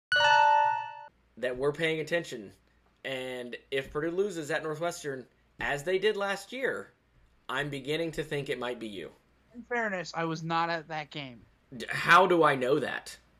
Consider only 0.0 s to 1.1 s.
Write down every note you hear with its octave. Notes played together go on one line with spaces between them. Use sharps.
D5 A5 A#5 F#6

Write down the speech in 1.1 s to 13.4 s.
that we're paying attention. And if Purdue loses at Northwestern, as they did last year, I'm beginning to think it might be you. In fairness, I was not at that game. How do I know that?